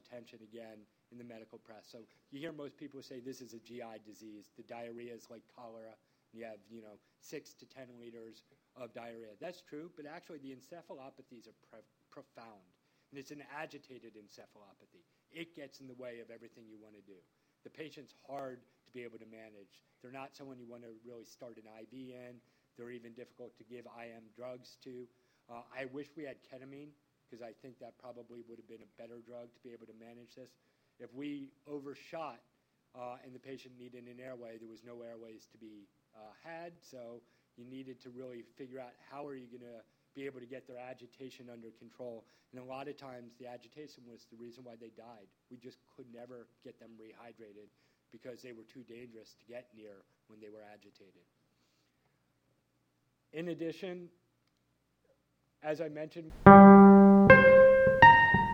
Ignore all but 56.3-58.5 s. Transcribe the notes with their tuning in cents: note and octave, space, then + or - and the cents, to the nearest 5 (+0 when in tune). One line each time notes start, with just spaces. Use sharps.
G3 +10
C5 +15
A#5 -10